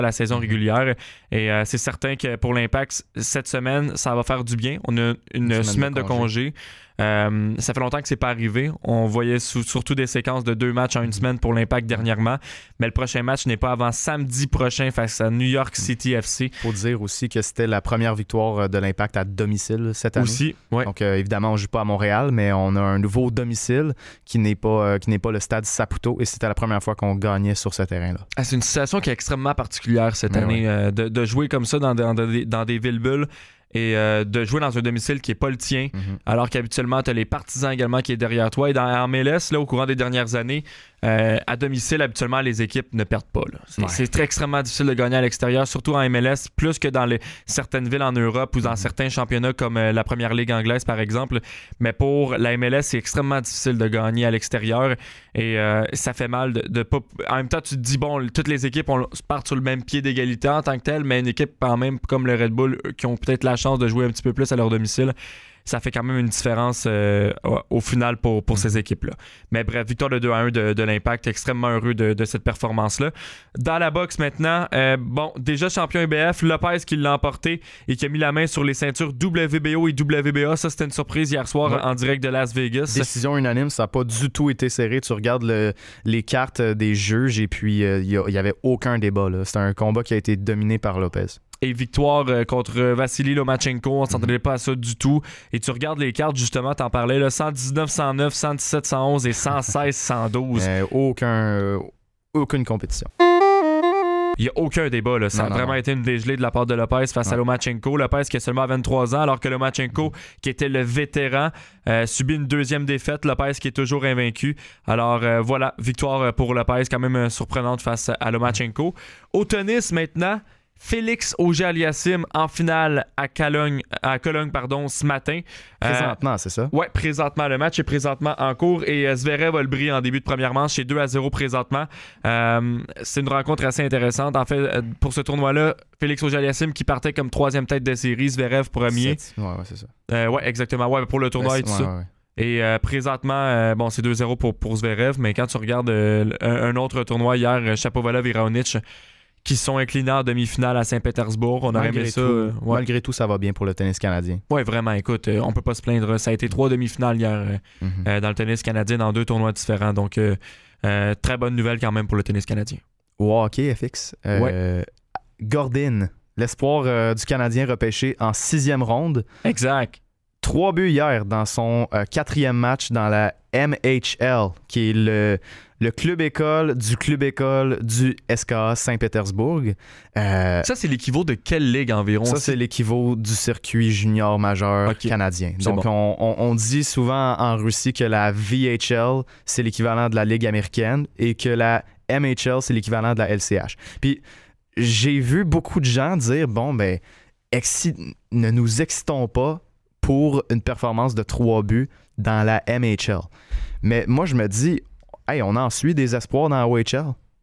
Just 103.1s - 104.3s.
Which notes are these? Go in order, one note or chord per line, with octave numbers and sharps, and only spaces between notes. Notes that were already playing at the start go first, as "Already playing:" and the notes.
F4
G4
D#4
F4
G4
F4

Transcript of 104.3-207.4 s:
Il n'y a aucun débat. Là. Ça Non, a non, vraiment non. été une dégelée de la part de Lopez face à. Lomachenko. Lopez qui a seulement 23 ans, alors que Lomachenko, qui était le vétéran, euh, subit une deuxième défaite. Lopez qui est toujours invaincu. Alors euh, voilà, victoire euh, pour Lopez, quand même euh, surprenante face à Lomachenko. Au tennis maintenant. Félix Auger-Aliassime en finale à Cologne, à Cologne pardon, ce matin. Euh, Présentement, c'est ça? Ouais, présentement, le match est présentement en cours et euh, Zverev a le bris en début de première manche. C'est 2 à 0 présentement. Euh, c'est une rencontre assez intéressante. En fait, pour ce tournoi-là, Félix Auger-Aliassime qui partait comme troisième tête de série, Zverev premier. Sept. Ouais, c'est ça. Ouais, exactement. Ouais, pour le tournoi et tout Ouais, ça. ouais. Et euh, présentement, euh, bon, c'est 2-0 pour, pour Zverev, mais quand tu regardes euh, un, un autre tournoi hier, Shapovalov et Raonic, qui sont inclinés en demi-finale à Saint-Pétersbourg, on aurait aimé ça. tout, euh, ouais. malgré tout, ça va bien pour le tennis canadien. Ouais, vraiment, écoute, euh, on peut pas se plaindre. Ça a été trois demi-finales hier euh, Mhm. euh, dans le tennis canadien dans deux tournois différents. Donc, très bonne nouvelle quand même pour le tennis canadien. Au hockey, FX. Euh, Gordon, l'espoir du Canadien repêché en sixième ronde. Exact. Trois buts hier dans son euh, quatrième match dans la MHL, qui est le, le club école du club école du SKA Saint-Pétersbourg. Euh, Ça, c'est l'équivalent de quelle ligue environ? ça, c'est l'équivalent du circuit junior majeur canadien. Donc, bon. on, on- dit souvent en Russie que la VHL, c'est l'équivalent de la Ligue américaine et que la MHL, c'est l'équivalent de la LCH. Puis, j'ai vu beaucoup de gens dire bon, ben, ne nous excitons pas pour une performance de trois buts dans la MHL. Mais moi, je me dis, hey, on en suit des espoirs dans la OHL.